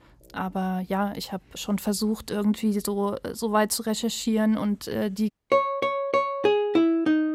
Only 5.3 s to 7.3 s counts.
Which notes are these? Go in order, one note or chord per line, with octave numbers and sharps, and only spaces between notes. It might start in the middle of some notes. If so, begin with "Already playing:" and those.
C#5
C#5
C#5
G#4
E4
D#4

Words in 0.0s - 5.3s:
Aber ja, ich habe schon versucht, irgendwie so, so weit zu recherchieren und äh, die